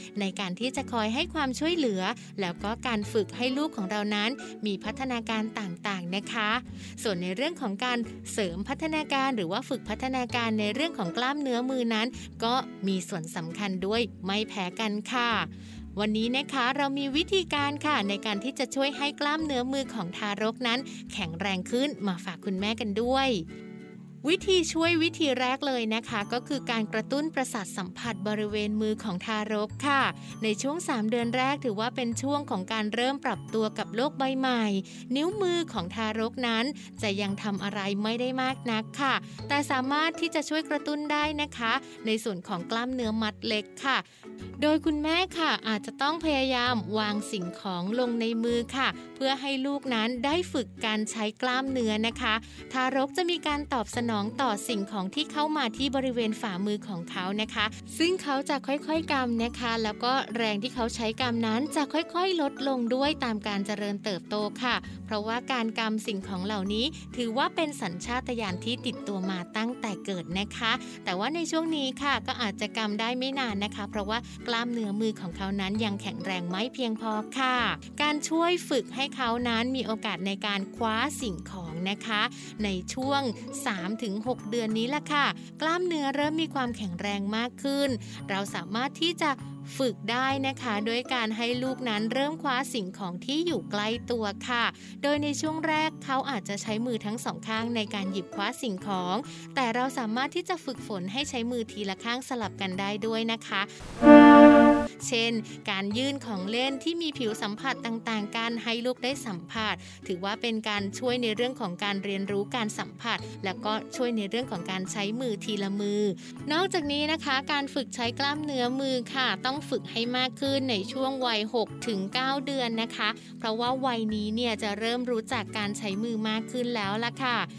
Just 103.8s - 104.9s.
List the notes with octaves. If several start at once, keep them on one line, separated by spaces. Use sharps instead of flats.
A#3 D4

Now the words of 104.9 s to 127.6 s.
เช่นการยื่นของเล่นที่มีผิวสัมผัสต่างๆกันให้ลูกได้สัมผัสถือว่าเป็นการช่วยในเรื่องของการเรียนรู้การสัมผัส แล้วก็ช่วยในเรื่องของการใช้มือทีละมือ นอกจากนี้นะคะ การฝึกใช้กล้ามเนื้อมือค่ะ ต้องฝึกให้มากขึ้นในช่วงวัย6ถึง9เดือนนะคะ เพราะว่าวัยนี้เนี่ยจะเริ่มรู้จักการใช้มือมากขึ้นแล้วล่ะค่ะ